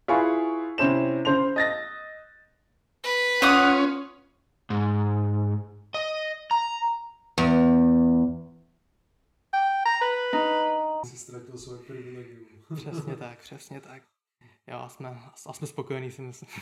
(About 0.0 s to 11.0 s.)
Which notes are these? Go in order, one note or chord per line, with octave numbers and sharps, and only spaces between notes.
E4 F4 G#4 B4 G#5 C#6
C3 C#4 E4 C5 E7
C#3 C5 C6 F7
D#5 A6 A#6
B4
C#4 F4 F5 F#5 D#6
G#2
D#5
A#5
E2
G5
A#5
B4
D#4